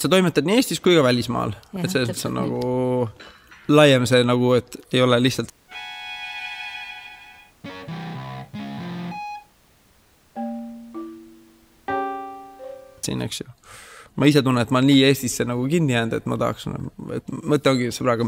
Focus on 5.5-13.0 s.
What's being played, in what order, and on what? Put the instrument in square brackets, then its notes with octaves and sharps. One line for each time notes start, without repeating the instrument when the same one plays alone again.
[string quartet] F#5 G#5 A5 B5
[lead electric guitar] C#4 A#4
E3 G3
C2
G#3 C#4
C2 F3
G#5
[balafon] A#3 D5
E4
[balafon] C#4 G#4 C#5 [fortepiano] G4
[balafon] C5 C#5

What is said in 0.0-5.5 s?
sa toimetad nii Eestis kui ka välismaal, et selles mõttes on nagu laiem see nagu, et ei ole lihtsalt